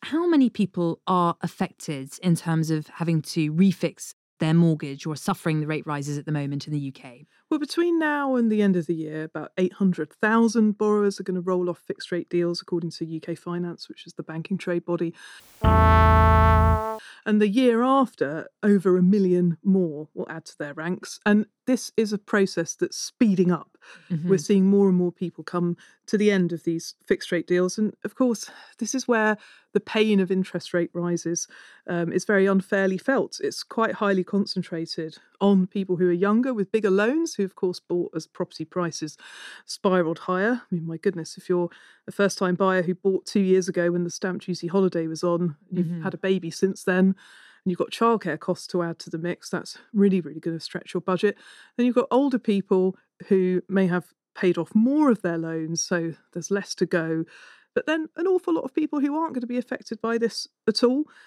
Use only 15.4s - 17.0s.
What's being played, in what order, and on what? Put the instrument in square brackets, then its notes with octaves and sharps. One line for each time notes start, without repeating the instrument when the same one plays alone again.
[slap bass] A1 E2 G3 [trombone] A3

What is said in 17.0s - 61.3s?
And the year after, over a million more will add to their ranks. And this is a process that's speeding up. Mm-hmm. We're seeing more and more people come to the end of these fixed rate deals. And of course, this is where the pain of interest rate rises um, is very unfairly felt. It's quite highly concentrated on people who are younger with bigger loans, who, of course, bought as property prices spiraled higher. I mean, my goodness, if you're a first time buyer who bought two years ago when the stamp duty holiday was on, you've mm-hmm. had a baby since then and you've got childcare costs to add to the mix, that's really, really going to stretch your budget. Then you've got older people who may have paid off more of their loans, so there's less to go. But then an awful lot of people who aren't going to be affected by this at all